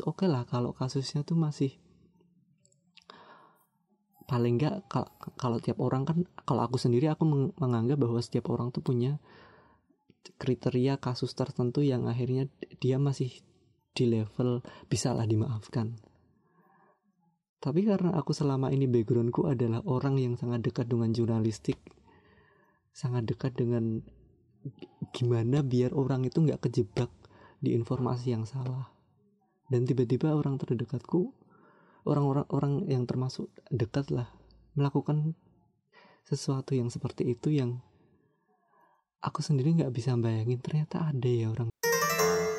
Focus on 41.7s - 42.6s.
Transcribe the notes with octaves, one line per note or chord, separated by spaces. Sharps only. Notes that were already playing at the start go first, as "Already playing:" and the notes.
A#4
C5
D5
E5
F2 F5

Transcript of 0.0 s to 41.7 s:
oke okay lah kalau kasusnya tuh masih paling enggak kalau, kalau tiap orang kan kalau aku sendiri aku menganggap bahwa setiap orang tuh punya kriteria kasus tertentu yang akhirnya dia masih di level bisa lah dimaafkan tapi karena aku selama ini backgroundku adalah orang yang sangat dekat dengan jurnalistik sangat dekat dengan gimana biar orang itu nggak kejebak di informasi yang salah. Dan tiba-tiba orang terdekatku orang-orang orang yang termasuk dekat lah melakukan sesuatu yang seperti itu yang aku sendiri nggak bisa bayangin. Ternyata ada ya orang